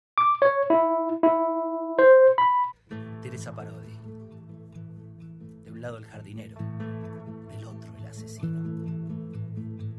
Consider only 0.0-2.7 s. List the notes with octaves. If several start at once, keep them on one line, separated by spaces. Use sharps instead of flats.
D6
C#5
E4
E4
C5
B5